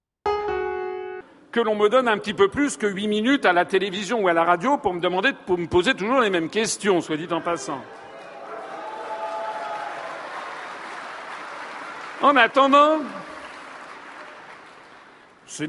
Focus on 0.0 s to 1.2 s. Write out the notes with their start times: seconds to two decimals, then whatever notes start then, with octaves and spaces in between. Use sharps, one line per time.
0.26 G#4
0.48 F#4